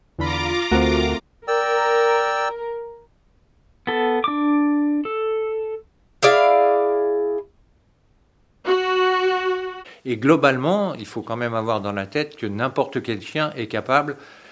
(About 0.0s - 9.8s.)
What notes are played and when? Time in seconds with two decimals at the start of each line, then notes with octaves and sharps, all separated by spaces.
0.19 E2 D3 F4 A#5 B5 D6
0.72 D2 A3 C4 F#4 A#4
1.48 A#4 D5 G5 E6
3.87 B3 A4
4.24 D4 D6
5.05 A4
6.23 E4 G#4 D5 F5
8.65 F#4